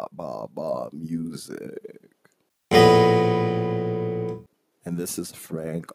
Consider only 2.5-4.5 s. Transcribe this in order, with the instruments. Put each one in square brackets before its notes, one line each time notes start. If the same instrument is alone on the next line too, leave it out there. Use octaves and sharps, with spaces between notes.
[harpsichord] A#1 A2 B3 D#5